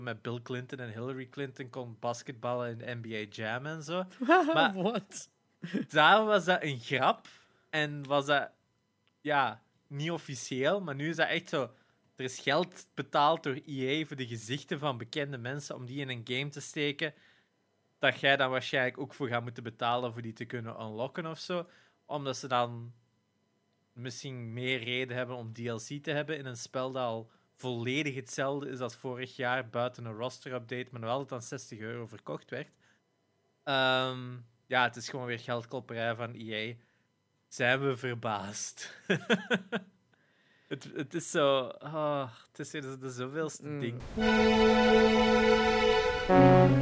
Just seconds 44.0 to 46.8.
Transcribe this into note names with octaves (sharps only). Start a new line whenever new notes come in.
A3 A4 B4 F#5
C3 F#3 C#4